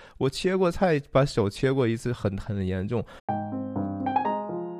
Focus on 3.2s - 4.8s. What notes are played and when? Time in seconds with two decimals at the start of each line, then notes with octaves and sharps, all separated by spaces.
3.29 G#2 G5
3.52 C4
3.76 G2
4.00 C4
4.06 G5
4.16 G#5
4.25 G#3 A#5
4.49 F3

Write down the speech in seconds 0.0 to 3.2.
我切过菜，把手切过一次，很很严重。